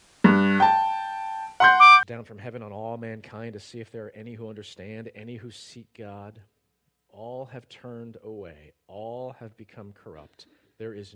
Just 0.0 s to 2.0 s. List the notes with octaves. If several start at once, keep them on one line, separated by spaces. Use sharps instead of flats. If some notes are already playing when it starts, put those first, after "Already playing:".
G2
G5 A5
F#5 C6 G6
D6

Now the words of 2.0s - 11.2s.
down from heaven on all mankind to see if there are any who understand, any who seek God. All have turned away, all have become corrupt. There is